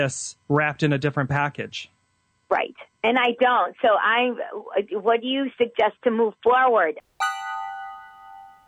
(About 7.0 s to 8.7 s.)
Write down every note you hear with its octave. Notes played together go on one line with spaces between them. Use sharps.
G5 A5 D#6 F#6 B6 F#7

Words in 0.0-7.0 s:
this wrapped in a different package. Right. And I don't. So I, what do you suggest to move forward?